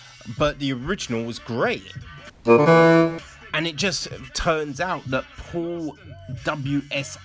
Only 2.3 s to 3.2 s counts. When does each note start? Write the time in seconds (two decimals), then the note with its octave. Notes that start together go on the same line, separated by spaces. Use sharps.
2.47 A#2
2.57 D3
2.66 E3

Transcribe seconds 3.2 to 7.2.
And it just turns out that Paul W.S.